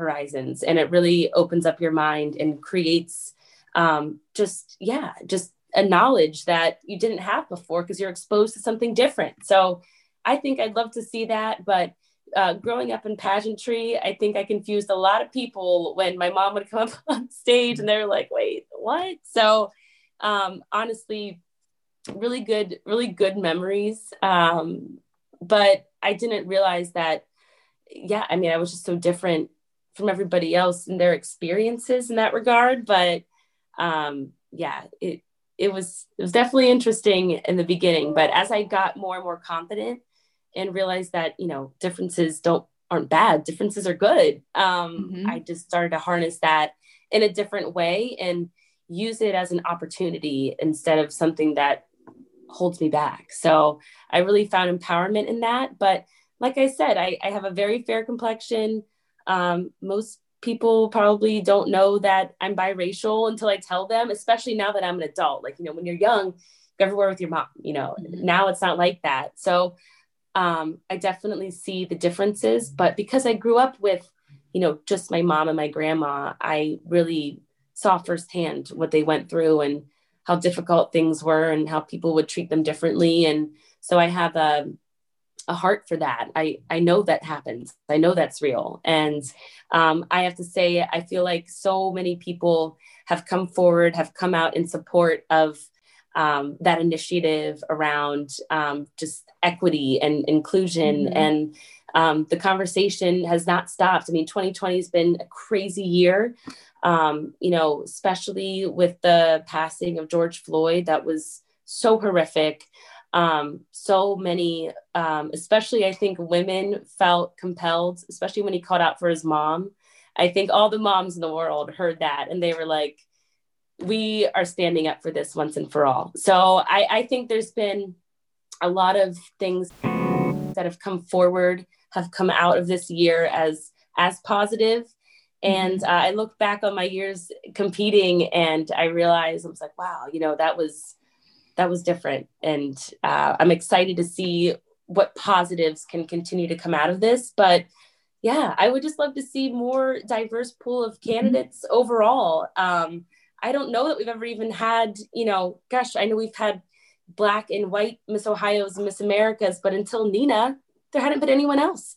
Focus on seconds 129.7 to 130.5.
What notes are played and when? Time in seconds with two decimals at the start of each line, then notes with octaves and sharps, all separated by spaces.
129.84 C#3 F3 A3 B3 F#4
129.95 G#3
130.02 F#3
130.13 D3
130.27 F#3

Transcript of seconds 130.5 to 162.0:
that have come forward, have come out of this year as as positive. and mm-hmm. uh, I look back on my years competing and I realize I was like, wow, you know, that was that was different. And uh, I'm excited to see what positives can continue to come out of this. But yeah, I would just love to see more diverse pool of mm-hmm. candidates mm-hmm. overall. Um, I don't know that we've ever even had, you know, gosh, I know we've had black and white Miss Ohio's and Miss Americas, but until Nina, there hadn't been anyone else.